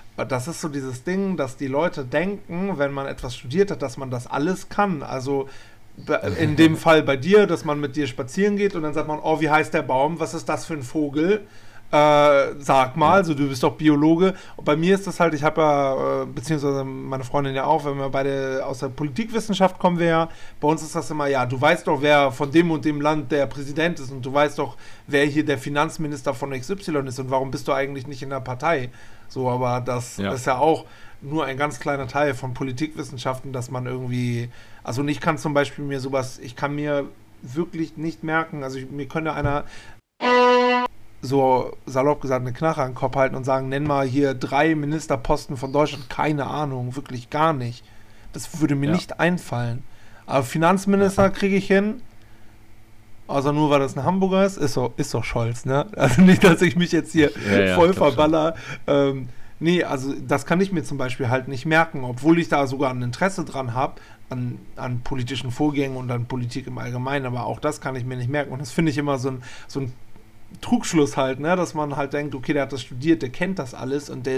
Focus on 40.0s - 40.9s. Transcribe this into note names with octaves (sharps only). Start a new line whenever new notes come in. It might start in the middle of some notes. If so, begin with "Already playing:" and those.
B3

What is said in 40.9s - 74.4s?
so salopp gesagt eine Knarre an den Kopf halten und sagen, nenn mal hier drei Ministerposten von Deutschland, keine Ahnung, wirklich gar nicht. Das würde mir ja. nicht einfallen. Aber Finanzminister kriege ich hin, Außer nur, weil das ein Hamburger ist, ist doch, ist doch Scholz, ne? Also nicht, dass ich mich jetzt hier ja, voll verballer. Ähm, Nee, also das kann ich mir zum Beispiel halt nicht merken, obwohl ich da sogar ein Interesse dran habe, an, an politischen Vorgängen und an Politik im Allgemeinen, aber auch das kann ich mir nicht merken. Und das finde ich immer so ein, so ein Trugschluss halt, ne? dass man halt denkt, okay, der hat das studiert, der kennt das alles und der